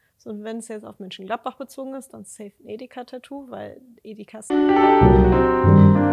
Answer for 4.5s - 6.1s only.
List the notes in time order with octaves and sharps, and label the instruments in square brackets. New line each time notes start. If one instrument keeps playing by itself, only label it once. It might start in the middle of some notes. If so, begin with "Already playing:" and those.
Already playing: [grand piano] D4 F#4
G4
A4
D#4 G4
[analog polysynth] C2 A#2 F#3
[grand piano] F#4
C4 D#4
[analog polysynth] G2 D#3 G3
[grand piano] A#3 D4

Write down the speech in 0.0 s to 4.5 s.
So, und wenn es jetzt auf Mönchengladbach bezogen ist, dann safe ein Edeka-Tattoo, weil Edekas